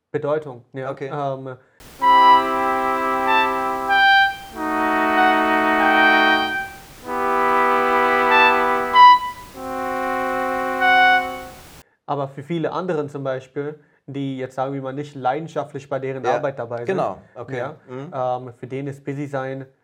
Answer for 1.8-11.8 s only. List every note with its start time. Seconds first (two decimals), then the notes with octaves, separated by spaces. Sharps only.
2.01 C4 E4 G4 B5
3.27 A5
3.89 G5
4.52 A3 D#4 F#4
5.14 F#5
5.78 G5
7.03 B3 E4 G4
8.28 A5
8.92 B5
9.54 C4 F#4
10.80 F#5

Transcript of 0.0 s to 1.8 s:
Bedeutung. Ja? Okay. Ähm,